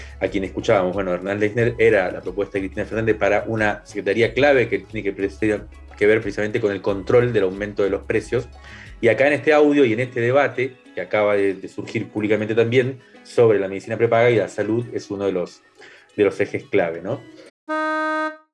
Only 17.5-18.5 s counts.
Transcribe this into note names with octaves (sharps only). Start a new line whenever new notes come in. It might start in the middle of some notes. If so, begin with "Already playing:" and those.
D#4